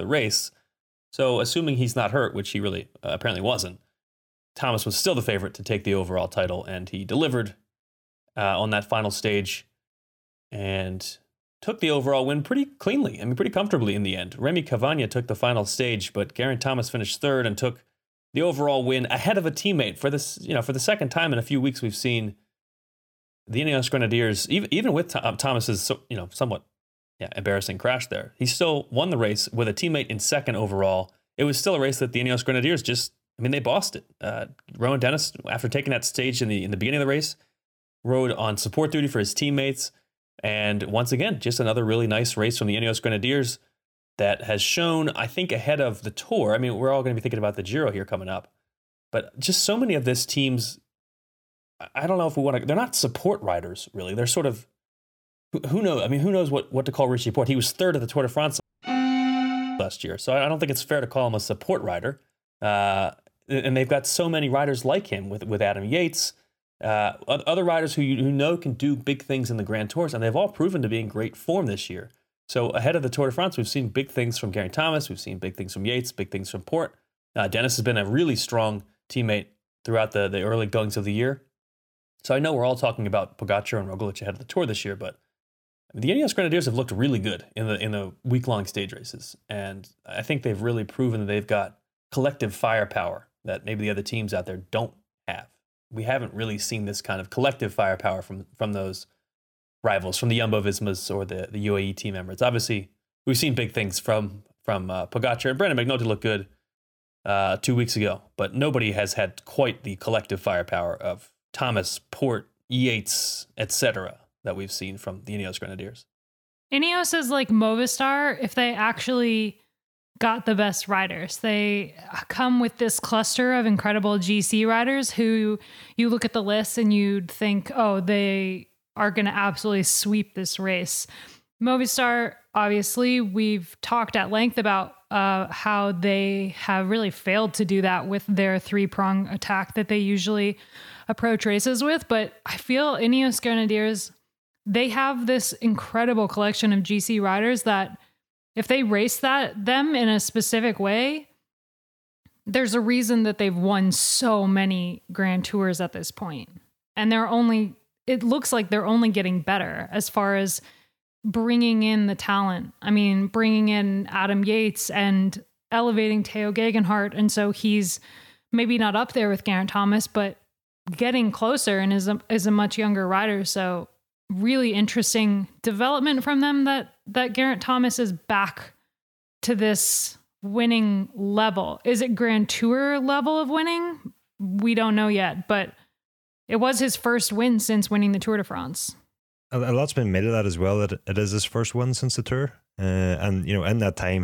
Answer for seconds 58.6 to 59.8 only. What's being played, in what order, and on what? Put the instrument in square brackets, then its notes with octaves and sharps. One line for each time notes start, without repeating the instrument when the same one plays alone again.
[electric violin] C4 F#5